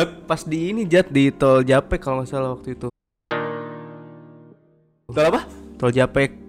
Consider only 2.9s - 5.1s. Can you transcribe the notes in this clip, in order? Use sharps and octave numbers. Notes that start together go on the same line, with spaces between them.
A#2 D#3 D4 D#4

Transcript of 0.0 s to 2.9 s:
pas di ini jat di tol Japek kalau nggak salah waktu itu.